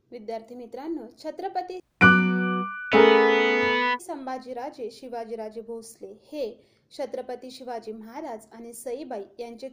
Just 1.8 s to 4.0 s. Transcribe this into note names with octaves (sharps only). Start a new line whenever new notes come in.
F#3 B3 B4 D6 F#6 D7
A3 B3 C#4 G#4 A#4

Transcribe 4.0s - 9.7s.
संभाजीराजे शिवाजीराजे भोसले हे छत्रपती शिवाजी महाराज आणि सईबाई यांचे